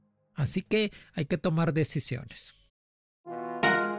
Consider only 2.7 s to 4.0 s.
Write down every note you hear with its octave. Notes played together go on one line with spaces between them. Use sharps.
B2 E3 F4
G#3 F4 A#4 F#5